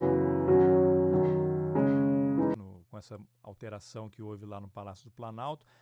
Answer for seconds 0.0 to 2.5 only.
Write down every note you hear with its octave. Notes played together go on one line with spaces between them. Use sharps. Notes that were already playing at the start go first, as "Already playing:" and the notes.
Already playing: F#2 C#3 E3 B3 F#4
F#2 D#3 F#3 C#4 F#4
F#2 D#3 F#3
C#3 G#3 C#4 G#4
E3 G#3 D#4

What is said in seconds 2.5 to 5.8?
no, com essa alteração que houve lá no Palácio do Planalto.